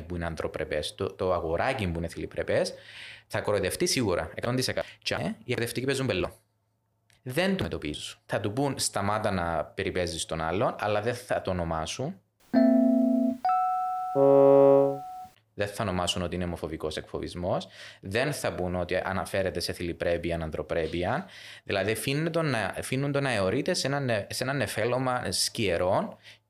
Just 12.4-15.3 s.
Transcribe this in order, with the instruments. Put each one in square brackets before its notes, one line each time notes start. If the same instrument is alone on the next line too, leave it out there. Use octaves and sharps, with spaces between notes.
[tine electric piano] A#3 C4 E5
F#5 E6
[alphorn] C#3